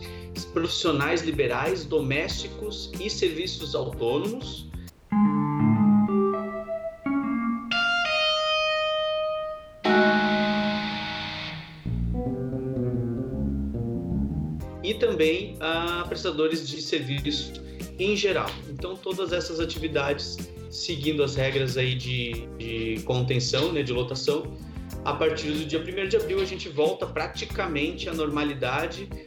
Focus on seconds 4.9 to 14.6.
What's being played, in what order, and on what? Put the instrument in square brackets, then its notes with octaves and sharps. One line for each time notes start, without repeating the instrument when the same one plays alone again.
[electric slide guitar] G#3
D3
A2
G#3
G4
E5
C#4
A#3
[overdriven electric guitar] F5
D#5
[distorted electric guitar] D#3 F#3 [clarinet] G#3 [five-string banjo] A3 D#4 F#4 [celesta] G#5 F#6
[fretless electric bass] A#1
B3
C3
C3
B2
A#2
C3
C#2
A#2
F2
C#2
D#2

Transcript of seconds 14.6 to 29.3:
e também uh, prestadores de serviços em geral. Então todas essas atividades seguindo as regras aí de, de contenção, né, de lotação, a partir do dia 1 de abril a gente volta praticamente à normalidade.